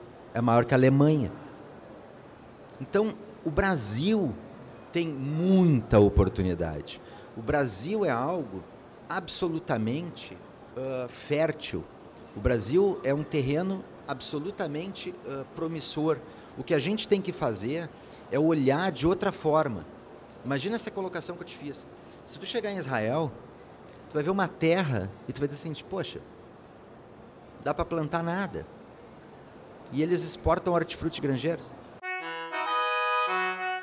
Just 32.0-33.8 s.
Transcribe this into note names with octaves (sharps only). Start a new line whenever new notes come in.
F#4
E3
D#4 E4 F#4
B4 D#5 G#5
F#3 F#4
F#4 F#5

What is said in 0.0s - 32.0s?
é maior que a Alemanha. Então, o Brasil tem muita oportunidade. O Brasil é algo absolutamente uh, fértil. O Brasil é um terreno absolutamente uh, promissor. O que a gente tem que fazer é olhar de outra forma. Imagina essa colocação que eu te fiz. Se tu chegar em Israel, tu vai ver uma terra e tu vai dizer assim, poxa, dá para plantar nada. E eles exportam hortifruti granjeiros.